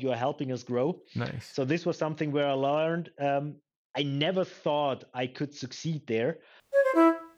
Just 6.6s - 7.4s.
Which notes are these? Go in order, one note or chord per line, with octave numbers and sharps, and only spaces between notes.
C#5
C5
E4